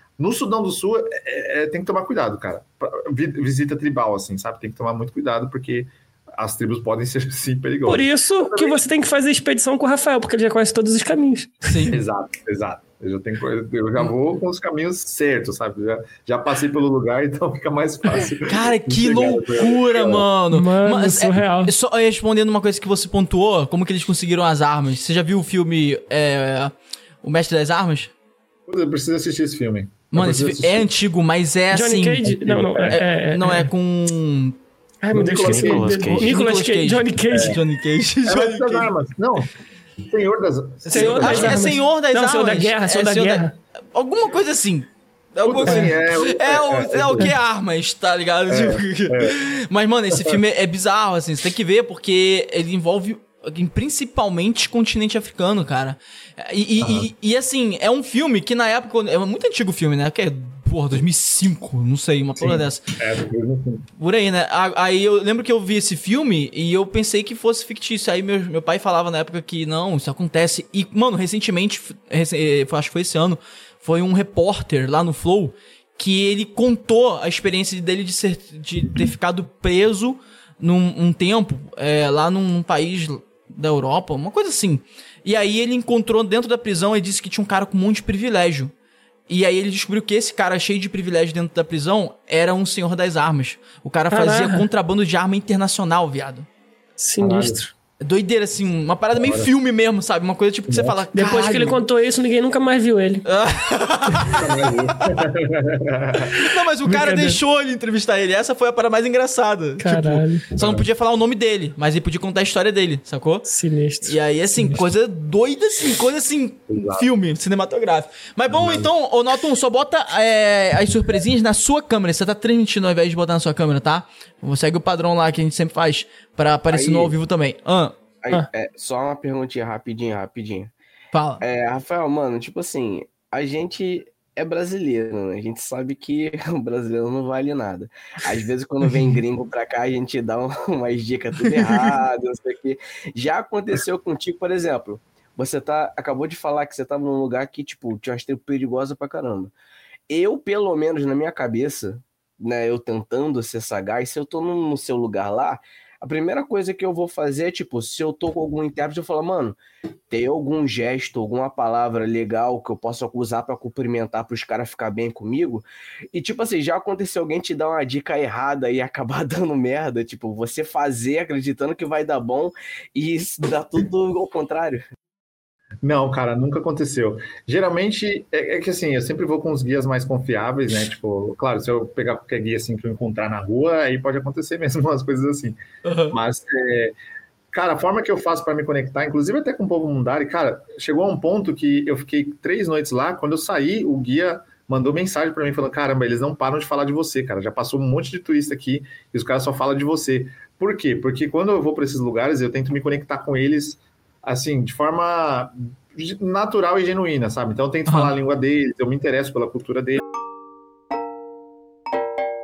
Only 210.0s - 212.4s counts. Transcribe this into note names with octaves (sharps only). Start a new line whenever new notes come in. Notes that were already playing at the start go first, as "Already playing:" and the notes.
Already playing: D4 G4 A#4
A#5 D6
D4 A#4 F5 A#5
A#5
F4 A#4 D5 G5
D5 G5